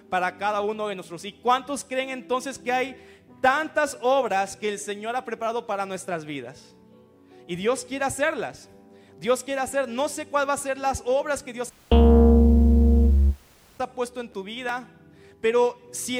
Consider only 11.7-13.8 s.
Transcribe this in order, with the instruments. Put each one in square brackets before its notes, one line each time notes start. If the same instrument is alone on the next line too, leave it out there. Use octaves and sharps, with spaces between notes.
[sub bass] C#2 [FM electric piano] A#3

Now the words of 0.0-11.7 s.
para cada uno de nosotros. ¿Y cuántos creen entonces que hay tantas obras que el Señor ha preparado para nuestras vidas? Y Dios quiere hacerlas. Dios quiere hacer, no sé cuál va a ser las obras que Dios